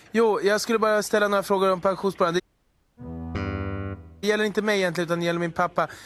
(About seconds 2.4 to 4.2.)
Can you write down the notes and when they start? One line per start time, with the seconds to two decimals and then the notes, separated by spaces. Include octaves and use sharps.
3.00 E2 B3
3.35 G2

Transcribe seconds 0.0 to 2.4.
Jo, jag skulle bara ställa några frågor om pensionssparande.